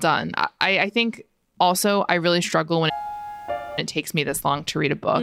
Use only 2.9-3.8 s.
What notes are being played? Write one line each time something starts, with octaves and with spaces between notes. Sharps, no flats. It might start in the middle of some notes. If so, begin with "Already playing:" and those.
Already playing: F5 G#5
D5 F5